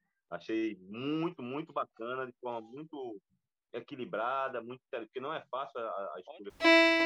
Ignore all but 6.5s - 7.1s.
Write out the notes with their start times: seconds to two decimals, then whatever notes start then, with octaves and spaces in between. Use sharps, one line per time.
6.62 E4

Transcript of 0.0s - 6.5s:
Achei muito, muito bacana, de forma muito equilibrada, muito porque não é fácil a, a escolha.